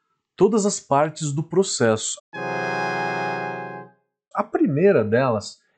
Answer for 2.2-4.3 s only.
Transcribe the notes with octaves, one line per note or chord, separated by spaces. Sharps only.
C3 E3 F#3 G#4 C5 G#5